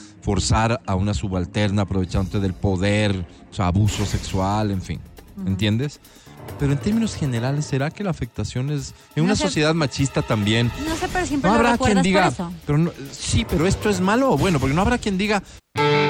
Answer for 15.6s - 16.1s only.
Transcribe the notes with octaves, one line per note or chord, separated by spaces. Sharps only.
D3 A4
G3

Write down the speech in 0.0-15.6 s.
forzar a una subalterna aprovechándote del poder, o sea, abuso sexual, en fin. ¿Entiendes? Pero en términos generales, ¿será que la afectación es en No una sé. sociedad machista también? No sé, pero siempre No lo habrá quien recuerdas diga, por eso. pero no- sí, pero esto es malo o bueno, porque no habrá quien diga,